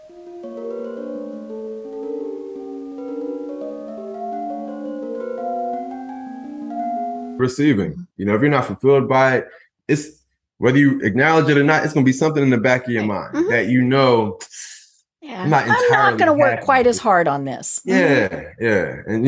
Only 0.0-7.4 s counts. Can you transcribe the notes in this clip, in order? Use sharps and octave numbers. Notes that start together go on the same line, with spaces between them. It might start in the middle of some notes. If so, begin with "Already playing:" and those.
Already playing: D#5
F4
F4
A#3 C#5
G4 A#4
B4
A#3
C5
D4 C#5
A3
A3
A4
A4
C#4
A4
D4 A#4
G4
G4
C#4
C#4
C#4
B4
D4 A#4
B4
F#4
D4
C#5
A3 D#5
A3
E5
G4
A3 F5
D4 F#5
A3 C#5
D4 C5
A#3 C5
A#3 A#4
C5
F#4 B4
B3 F5
F#4
C4 F#5
C4 G5
C4 G#5
A#3
D4
A#3
F5
B3 F#5
G#4
B3